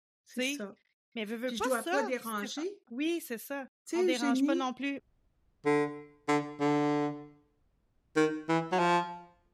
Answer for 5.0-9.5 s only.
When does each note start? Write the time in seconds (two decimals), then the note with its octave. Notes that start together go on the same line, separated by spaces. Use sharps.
5.65 D3
6.28 D3
6.60 D3
8.16 D#3
8.49 E3
8.72 F#3
8.79 F3